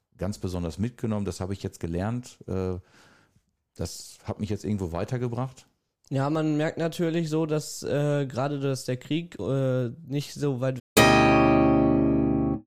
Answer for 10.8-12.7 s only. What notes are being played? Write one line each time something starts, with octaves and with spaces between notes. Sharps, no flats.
D2 B2 C#4 E4 G4 D#5